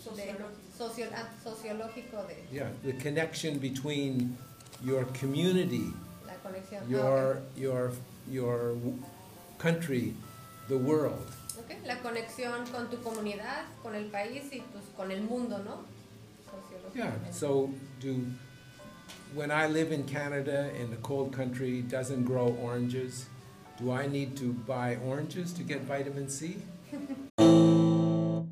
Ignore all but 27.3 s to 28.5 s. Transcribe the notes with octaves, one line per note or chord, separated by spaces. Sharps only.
A2 E3 C4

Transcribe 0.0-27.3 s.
de, socio- ah, sociológico de Yeah, the connection between your community, la conexión. Ah, your your your country, the world. Ok. Ok, La conexión con tu comunidad, con el país y pues con el mundo, ¿no? Yeah. So, do when I live in Canada in a cold country doesn't grow oranges, do I need to buy oranges to get vitamin C?